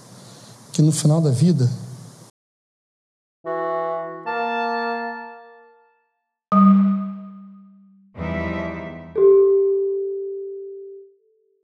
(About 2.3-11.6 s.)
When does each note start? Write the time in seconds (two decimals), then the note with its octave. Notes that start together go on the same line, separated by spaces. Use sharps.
3.46 E3 F#4
4.27 A#3 A5
6.52 G3
8.16 E2 E3 F3 G3 D#4 E5
9.16 G4 A4